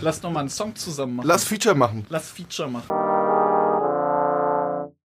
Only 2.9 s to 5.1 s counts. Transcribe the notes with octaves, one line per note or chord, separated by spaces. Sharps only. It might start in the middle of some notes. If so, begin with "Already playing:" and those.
Already playing: G2 D#3 G3 A#3
G#4
F2 D3 F3